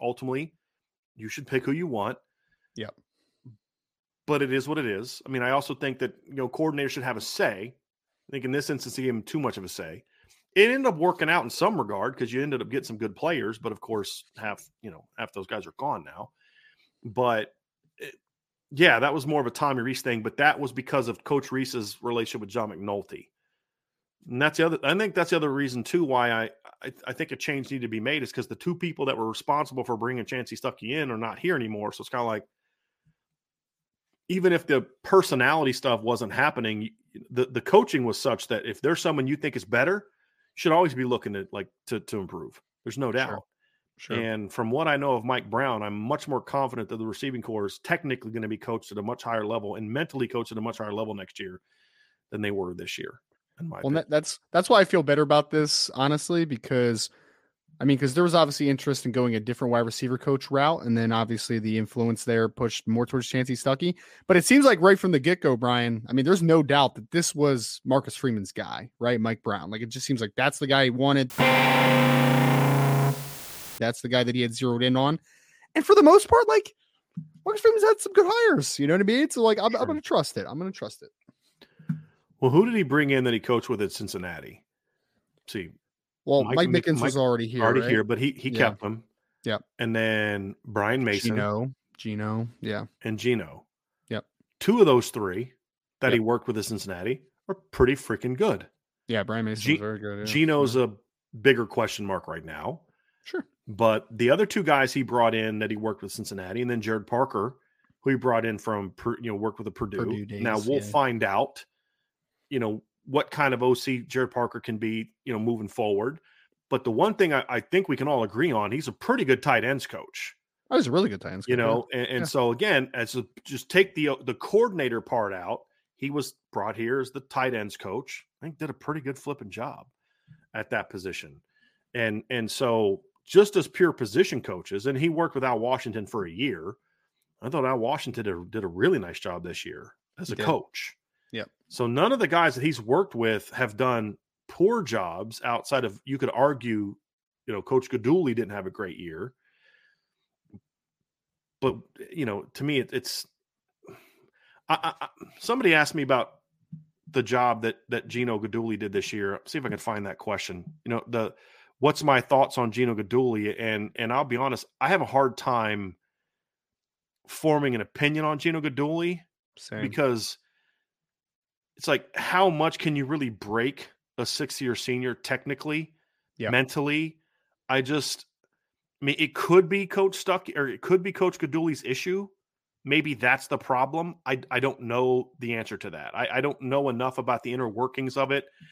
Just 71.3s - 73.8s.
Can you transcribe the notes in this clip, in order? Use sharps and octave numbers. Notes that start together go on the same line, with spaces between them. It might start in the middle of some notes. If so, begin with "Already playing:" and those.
C#3 B3 C5 G5